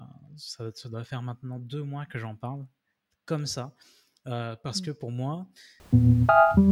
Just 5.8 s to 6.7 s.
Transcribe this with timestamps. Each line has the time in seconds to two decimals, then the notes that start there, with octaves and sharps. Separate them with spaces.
5.93 E2 A#2 B3
6.29 E5 G5 G#5 D#6 F6
6.54 E2 G3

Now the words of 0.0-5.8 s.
ça, doit faire maintenant deux mois que j'en parle comme ça. Parce mmh. que pour moi,